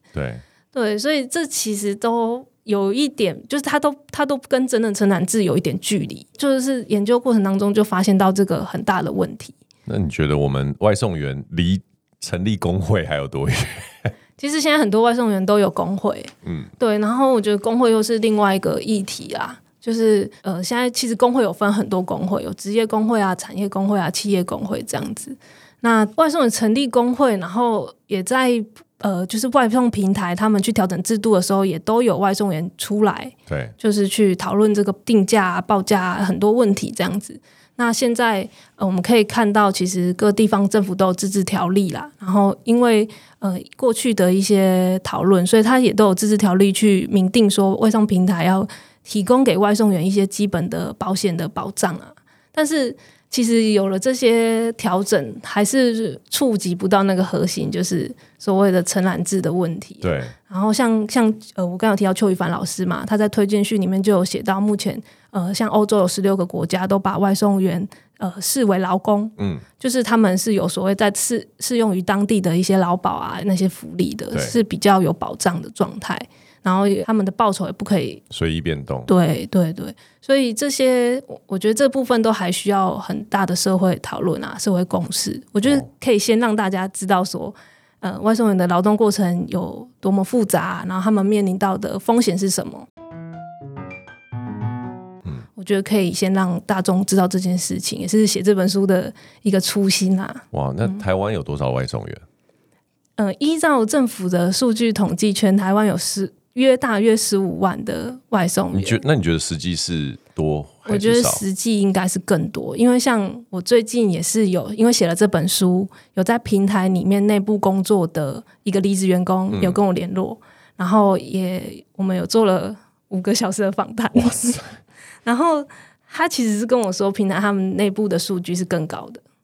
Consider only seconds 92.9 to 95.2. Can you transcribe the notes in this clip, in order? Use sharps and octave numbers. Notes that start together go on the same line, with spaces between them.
E4
E3
F5
C#3
F#2
D7
G6
B2
G#2
B2
F#3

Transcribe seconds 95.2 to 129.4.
嗯，我觉得可以先让大众知道这件事情，也是写这本书的一个初心啊。哇，那台湾有多少外送员？嗯，呃，依照政府的数据统计，全台湾有十。约大约十五万的外送员，你觉那你觉得实际是多还是？我觉得实际应该是更多，因为像我最近也是有，因为写了这本书，有在平台里面内部工作的一个离职员工有跟我联络，嗯、然后也我们有做了五个小时的访谈。然后他其实是跟我说，平台他们内部的数据是更高的。